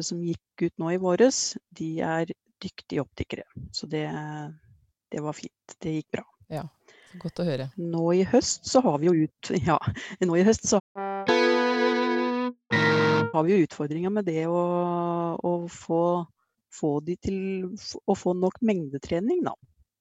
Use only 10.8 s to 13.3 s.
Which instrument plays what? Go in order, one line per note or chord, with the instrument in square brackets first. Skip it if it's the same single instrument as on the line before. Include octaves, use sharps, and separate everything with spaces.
[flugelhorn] G3
[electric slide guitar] B3 [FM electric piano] F4 A4 G#6 [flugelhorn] B4
[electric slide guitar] A2 D#3 [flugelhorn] A#4 [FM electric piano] A#6 B6